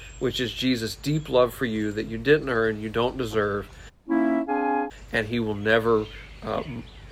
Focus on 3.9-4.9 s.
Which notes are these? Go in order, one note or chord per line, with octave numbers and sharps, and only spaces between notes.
A#3 C#4 D#4 E4
C4 D4 G#4 F5 G#5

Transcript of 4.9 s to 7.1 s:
and He will never um,